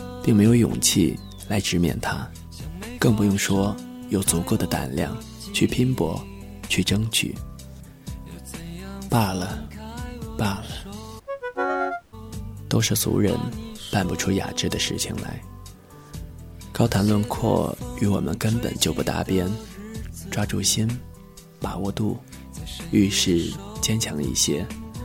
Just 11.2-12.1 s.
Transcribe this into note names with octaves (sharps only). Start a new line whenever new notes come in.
C#5
B4
C#4 F#4 B4
D#5
F5
F5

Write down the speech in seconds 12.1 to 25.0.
都是俗人，办不出雅致的事情来。高谈论阔与我们根本就不搭边，抓住心，把握度，遇事坚强一些。